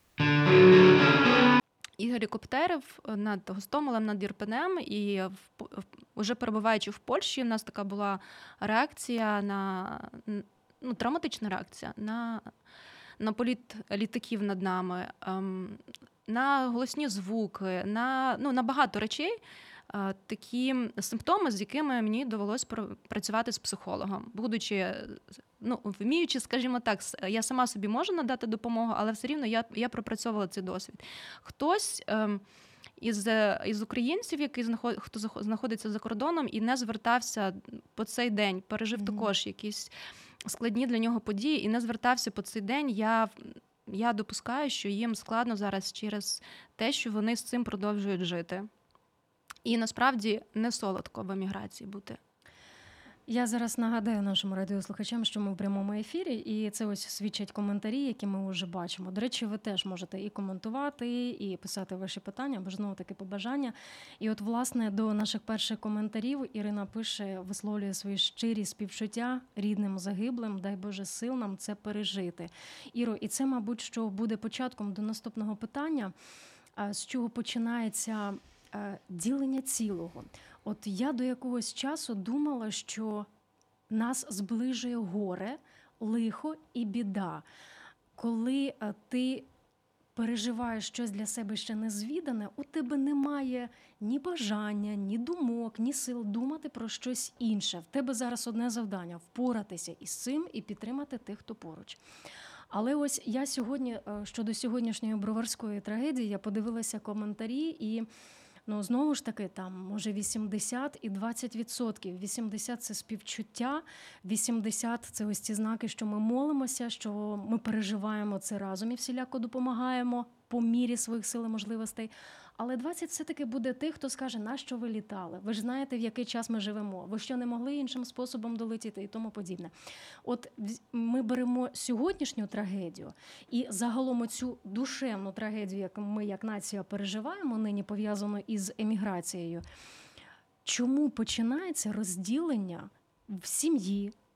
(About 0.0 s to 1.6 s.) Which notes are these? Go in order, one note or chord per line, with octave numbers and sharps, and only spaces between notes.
D3
F#3
D3
C#4
B3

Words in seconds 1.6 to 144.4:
і гелікоптерів над Гостомелем, над Ірпенем. І в, вже перебуваючи в Польщі, у нас така була реакція на ну, травматична реакція на на політ літаків над нами, ем, на голосні звуки, на ну, на багато речей. Е, такі симптоми, з якими мені довелось працювати з психологом, будучи ну вміючи, скажімо так, я сама собі можу надати допомогу, але все рівно я я пропрацьовувала цей досвід. Хтось. Ем, із із українців, який знаход, хто знаходиться за кордоном і не звертався по цей день, пережив mm-hmm. також якісь складні для нього події, і не звертався по цей день. Я я допускаю, що їм складно зараз через те, що вони з цим продовжують жити. І насправді не солодко в еміграції бути. Я зараз нагадаю нашим радіослухачам, що ми в прямому ефірі, і це ось свідчать коментарі, які ми вже бачимо. До речі, ви теж можете і коментувати, і писати ваші питання, або знову таки побажання. І от, власне, до наших перших коментарів Ірина пише, висловлює свої щирі співчуття рідним загиблим. Дай Боже сил нам це пережити. Іро, і це, мабуть, що буде початком до наступного питання, з чого починається ділення цілого. От я до якогось часу думала, що нас зближує горе, лихо і біда. Коли е, ти переживаєш щось для себе ще незвідане, у тебе немає ні бажання, ні думок, ні сил думати про щось інше. В тебе зараз одне завдання впоратися із цим і підтримати тих, хто поруч. Але ось я сьогодні е, щодо сьогоднішньої броварської трагедії я подивилася коментарі і. Ну знову ж таки, там може 80 і 20%. 80– це співчуття, 80– це ось ці знаки, що ми молимося, що ми переживаємо це разом і всіляко допомагаємо по мірі своїх сил і можливостей. Але 20 все-таки буде тих, хто скаже, на що ви літали. Ви ж знаєте, в який час ми живемо. Ви що не могли іншим способом долетіти і тому подібне. От ми беремо сьогоднішню трагедію і загалом цю душевну трагедію, яку ми як нація переживаємо, нині пов'язану із еміграцією. Чому починається розділення в сім'ї?